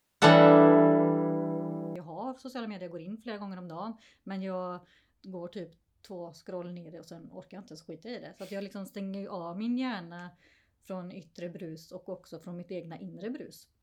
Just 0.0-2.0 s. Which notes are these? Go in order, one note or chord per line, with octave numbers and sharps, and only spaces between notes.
E3 G3 D4 A4 E5 F#5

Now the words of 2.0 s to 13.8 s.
Jag har sociala medier, jag går in flera gånger om dagen. Men jag går typ två scroll ner det och sen orkar jag inte ens skita i det. Så att jag liksom stänger ju av min hjärna från yttre brus och också från mitt egna inre brus.